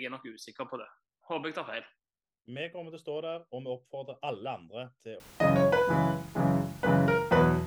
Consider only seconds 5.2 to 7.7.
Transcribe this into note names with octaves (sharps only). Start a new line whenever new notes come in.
F#2 C#3 E3 G#3 D#5
C#5
B4
F#2 C#3 E3 G#3
F#2 C#3 E3 G#3
F#2 C#3 E3 G#3 B4
A#4
E2 B2 F#3 B4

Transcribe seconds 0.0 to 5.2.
er nok usikker på det. Håper jeg tar feil. Vi kommer til å stå der, og vi oppfordrer alle andre til